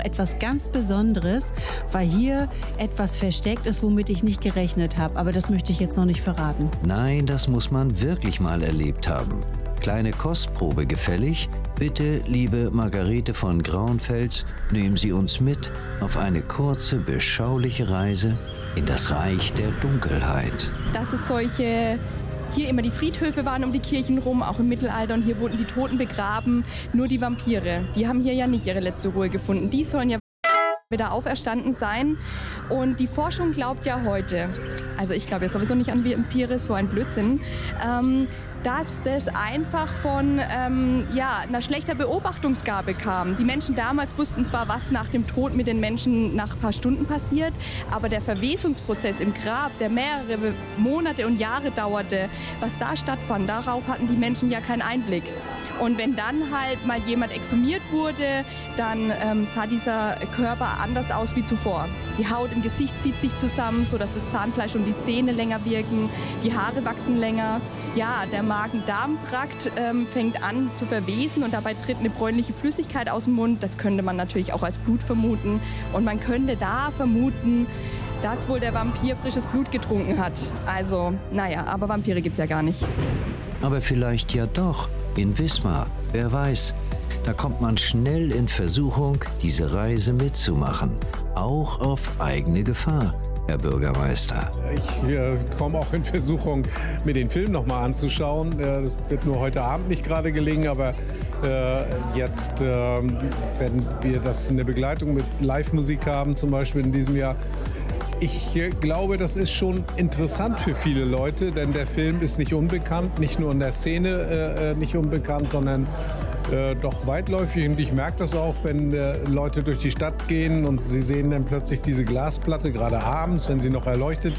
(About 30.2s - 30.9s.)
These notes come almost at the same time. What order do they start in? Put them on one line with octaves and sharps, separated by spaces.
E4 G4 G#4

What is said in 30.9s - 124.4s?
wieder auferstanden sein. Und die Forschung glaubt ja heute, also ich glaube ja sowieso nicht an Vampire, so ein Blödsinn, ähm, dass das einfach von ähm, ja, einer schlechter Beobachtungsgabe kam. Die Menschen damals wussten zwar, was nach dem Tod mit den Menschen nach ein paar Stunden passiert, aber der Verwesungsprozess im Grab, der mehrere Monate und Jahre dauerte, was da stattfand, darauf hatten die Menschen ja keinen Einblick. Und wenn dann halt mal jemand exhumiert wurde, dann ähm, sah dieser Körper anders aus wie zuvor. Die Haut im Gesicht zieht sich zusammen, sodass das Zahnfleisch und die Zähne länger wirken, die Haare wachsen länger. Ja, der Magen-Darm-Trakt ähm, fängt an zu verwesen und dabei tritt eine bräunliche Flüssigkeit aus dem Mund. Das könnte man natürlich auch als Blut vermuten. Und man könnte da vermuten, dass wohl der Vampir frisches Blut getrunken hat. Also, naja, aber Vampire gibt's ja gar nicht. Aber vielleicht ja doch in Wismar, wer weiß. Da kommt man schnell in Versuchung, diese Reise mitzumachen, auch auf eigene Gefahr. Herr Bürgermeister. Ich äh, komme auch in Versuchung, mir den Film nochmal anzuschauen. Äh, das wird nur heute Abend nicht gerade gelingen, aber äh, jetzt äh, werden wir das in der Begleitung mit Live-Musik haben, zum Beispiel in diesem Jahr. Ich äh, glaube, das ist schon interessant für viele Leute, denn der Film ist nicht unbekannt, nicht nur in der Szene äh, äh nicht unbekannt, sondern äh, doch weitläufig. Und ich merke das auch, wenn äh, Leute durch die Stadt gehen und sie sehen dann plötzlich diese Glasplatte, gerade abends, wenn sie noch erleuchtet